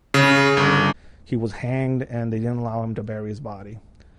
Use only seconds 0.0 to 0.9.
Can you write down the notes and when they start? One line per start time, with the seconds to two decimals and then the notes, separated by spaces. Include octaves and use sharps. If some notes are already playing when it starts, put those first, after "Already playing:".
0.14 C#3
0.57 G1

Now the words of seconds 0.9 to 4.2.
He was hanged, and they didn't allow him to bury his body.